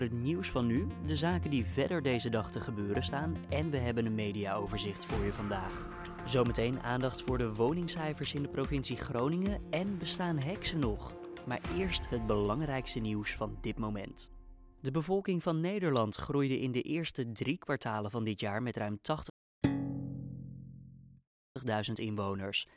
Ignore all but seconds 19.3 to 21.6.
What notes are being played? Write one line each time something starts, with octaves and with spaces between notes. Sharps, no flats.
F1 G#2 C#4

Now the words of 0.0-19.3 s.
het nieuws van nu, de zaken die verder deze dag te gebeuren staan en we hebben een mediaoverzicht voor je vandaag. Zometeen aandacht voor de woningscijfers in de provincie Groningen en bestaan heksen nog. Maar eerst het belangrijkste nieuws van dit moment. De bevolking van Nederland groeide in de eerste drie kwartalen van dit jaar met ruim